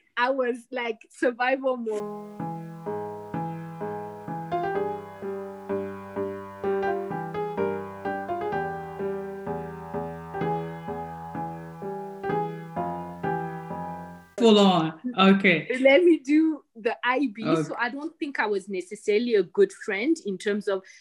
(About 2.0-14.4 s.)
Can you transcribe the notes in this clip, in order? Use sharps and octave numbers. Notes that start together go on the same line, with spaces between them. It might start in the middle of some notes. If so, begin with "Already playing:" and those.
Already playing: E3 G#3
E3
G#2
E3
G#2
E3
F4
G4
G2 G#4
G3
G2
G2
G3 G4
G4
F4
E3 G4
G#4
G2 A#4
G2 G4
F4
G#4
E2 G4
G3
E2
E2
G4
E3 G#4
E2
E3
G3
G4
E3 G#4
F2 F4
E3 G4
F2